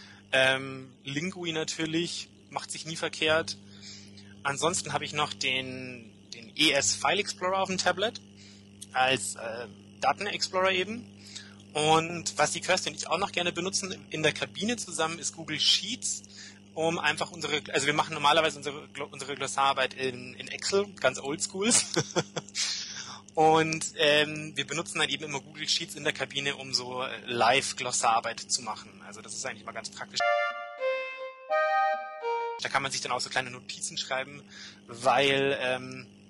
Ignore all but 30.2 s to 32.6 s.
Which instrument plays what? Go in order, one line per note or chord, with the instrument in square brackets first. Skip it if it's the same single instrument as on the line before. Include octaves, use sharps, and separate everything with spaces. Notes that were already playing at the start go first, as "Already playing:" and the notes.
Already playing: [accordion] D5 F5
[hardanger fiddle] C5
[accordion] D#5 G5
[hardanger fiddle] A#4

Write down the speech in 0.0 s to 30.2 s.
ähm, Lingui natürlich, macht sich nie verkehrt. Ansonsten habe ich noch den, den ES File Explorer auf dem Tablet als äh, Datenexplorer eben. Und was die Kirsty und ich auch noch gerne benutzen in der Kabine zusammen ist Google Sheets, um einfach unsere, also wir machen normalerweise unsere, unsere Glossararbeit in, in Excel, ganz oldschool. und ähm, wir benutzen dann eben immer Google Sheets in der Kabine, um so äh, Live-Glossararbeit zu machen. Also das ist eigentlich mal ganz praktisch.